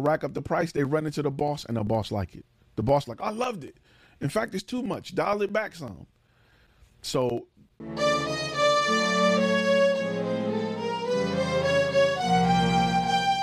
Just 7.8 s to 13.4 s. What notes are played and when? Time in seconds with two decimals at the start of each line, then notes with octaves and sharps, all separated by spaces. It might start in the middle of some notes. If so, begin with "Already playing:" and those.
Already playing: D2 C#3 E3 A3
7.99 D5
8.27 D#5
8.55 D5
8.83 A2 F#3 A3
9.40 C#5
9.95 A2 F3 G#3 C4 C#5
10.23 C5
10.53 A4
10.80 A#4
11.08 F2 C#3 E3 G3 B4
11.36 C5
11.65 C#5
11.92 C#5
12.20 C2 A#2 F3 A#3 F#5
12.48 G5
13.05 G5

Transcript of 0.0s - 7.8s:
rack up the price, they run into the boss and the boss like it. The boss like, I loved it. In fact, it's too much. Dial it back some. So